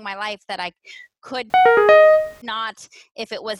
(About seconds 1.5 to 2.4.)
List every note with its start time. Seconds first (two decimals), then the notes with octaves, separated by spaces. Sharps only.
1.54 F#5
1.65 A#4
1.77 G#4
1.89 D#5